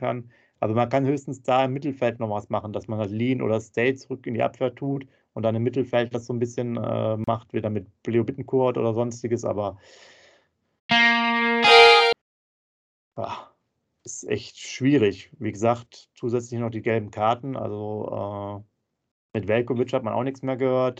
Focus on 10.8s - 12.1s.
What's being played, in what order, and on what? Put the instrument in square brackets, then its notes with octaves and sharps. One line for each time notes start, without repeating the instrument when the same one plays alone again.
[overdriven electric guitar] A#3
[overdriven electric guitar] G#4 [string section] A#4 F5 G5